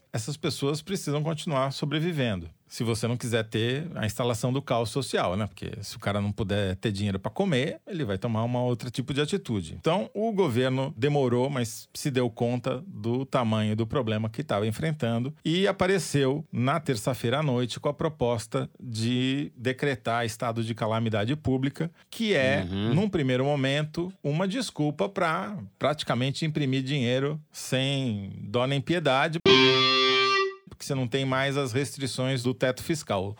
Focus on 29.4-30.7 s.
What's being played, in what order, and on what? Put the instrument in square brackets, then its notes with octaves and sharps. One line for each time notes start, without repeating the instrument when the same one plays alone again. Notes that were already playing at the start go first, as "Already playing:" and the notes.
[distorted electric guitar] G4 C6